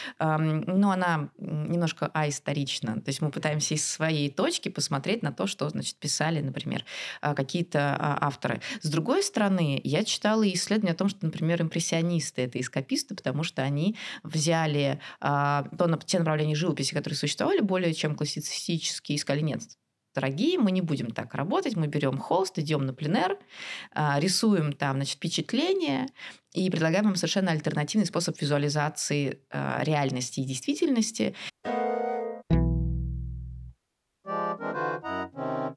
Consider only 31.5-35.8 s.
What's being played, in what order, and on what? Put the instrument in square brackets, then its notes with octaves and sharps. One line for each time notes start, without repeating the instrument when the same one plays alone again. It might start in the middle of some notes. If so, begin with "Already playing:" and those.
[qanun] A3 B3 C5 [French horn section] A4 A#4 [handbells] D#5 F5 [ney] F#5
[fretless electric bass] B1 E3
[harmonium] F3 G#3 G4 D5
E3 G#3 C4 D4 A#4
D3 E3 F4 F#4 B4 C5
F#2 E4 D#5 F#5 A#5
C3 D#3 C4 C#4